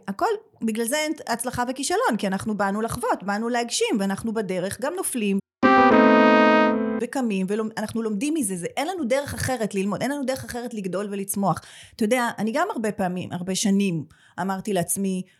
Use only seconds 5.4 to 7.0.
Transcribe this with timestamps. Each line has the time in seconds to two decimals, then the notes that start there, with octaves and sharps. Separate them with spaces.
5.63 C4 G4
5.77 B3
5.90 A3 C4 D#4